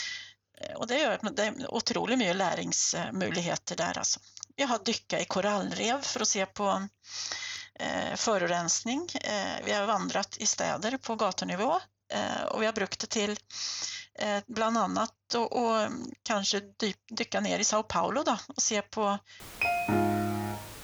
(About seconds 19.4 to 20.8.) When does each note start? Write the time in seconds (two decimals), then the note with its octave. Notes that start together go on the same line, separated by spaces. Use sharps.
19.61 F5 D#7
19.88 G#2 F4